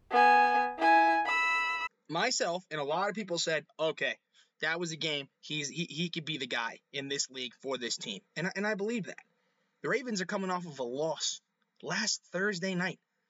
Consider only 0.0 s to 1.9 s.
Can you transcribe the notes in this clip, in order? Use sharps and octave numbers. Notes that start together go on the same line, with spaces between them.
B3 G#5
E4 G#5
B5 E6